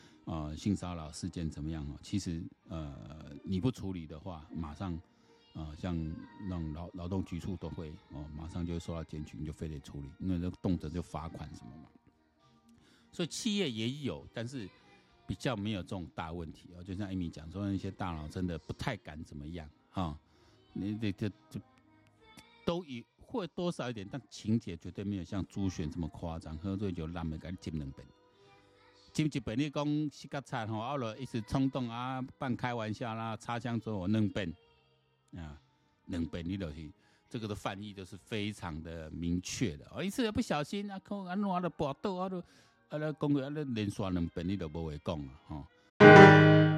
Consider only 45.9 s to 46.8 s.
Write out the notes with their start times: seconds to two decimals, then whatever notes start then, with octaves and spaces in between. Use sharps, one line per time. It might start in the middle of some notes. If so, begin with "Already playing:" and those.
46.00 G#2 D#3 G#3
46.16 G3